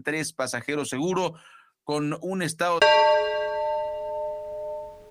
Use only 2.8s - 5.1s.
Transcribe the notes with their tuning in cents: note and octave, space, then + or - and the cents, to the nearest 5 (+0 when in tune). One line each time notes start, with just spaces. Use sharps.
G#4 +40 D#5 -45 A5 +30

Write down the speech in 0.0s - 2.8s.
3 Pasajero Seguro con un estado